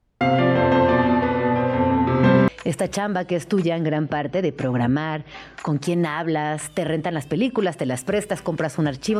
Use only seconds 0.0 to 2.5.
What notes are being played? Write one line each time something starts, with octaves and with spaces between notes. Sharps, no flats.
C3 F5
F3 D5
F2 C5
F2 C5
B2 D5
B2
B3
B2
C4
F2
F2
C3
G3 C5